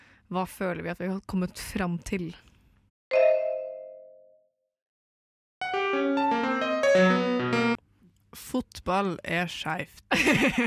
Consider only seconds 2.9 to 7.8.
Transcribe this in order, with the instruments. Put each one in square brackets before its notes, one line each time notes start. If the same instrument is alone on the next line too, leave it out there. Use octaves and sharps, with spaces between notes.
[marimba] C5 D#5 E5
[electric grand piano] F#5
G4
C#4
A5
A#3
C4
D#5
C#5
F#3
B3
B2
A#3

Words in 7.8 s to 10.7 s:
Fotball er skeivt.